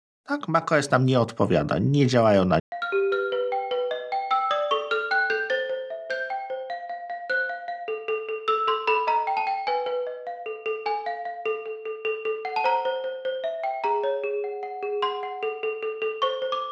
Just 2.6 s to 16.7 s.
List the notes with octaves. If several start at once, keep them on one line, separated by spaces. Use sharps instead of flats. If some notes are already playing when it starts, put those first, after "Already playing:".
F5
F6
G4
B4 F6
B4
G5
B4
D#5
G5
G5 E6
D5 D#6
A4 C#6
A4 F6
G5 F#6
A4 G6
C5 A6
C5
E5
C5 G6
G5
C5
F5
F5
F5
C5 F#6
F5
F5
A4
A4
A4
A4 E6
A4 C6
A4 B5
D#5 A#5
G5
A5
G5
B4 G#5
B4
D#5
F5
A4
A4
A4 G#5
F5
F5
A4
A4
A4
A4
A4
F#5
A5
C5 A#5
C5
C5
C5
E5
G5
G#4 A#5
C#5
G#4
F#5
F#5
G#4
F#5 C6
F#5
A4
A4
A4
A4
C5 C#6
C5
D6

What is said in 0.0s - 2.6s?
tak, macOS nam nie odpowiada, nie działają na